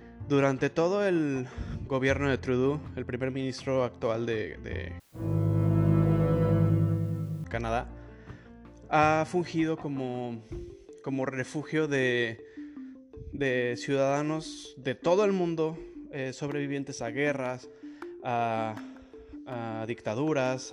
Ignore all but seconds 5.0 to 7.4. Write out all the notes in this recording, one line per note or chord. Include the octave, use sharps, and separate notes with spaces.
G#1 E3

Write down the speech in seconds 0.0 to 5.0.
durante todo el gobierno de Trudeau, el primer ministro actual de,